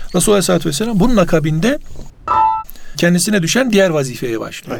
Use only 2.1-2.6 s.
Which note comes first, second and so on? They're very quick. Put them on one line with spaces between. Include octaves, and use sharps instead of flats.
E6 B5 A5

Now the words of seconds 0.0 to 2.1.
Resulullah Aleyhisselatü Vesselam bunun akabinde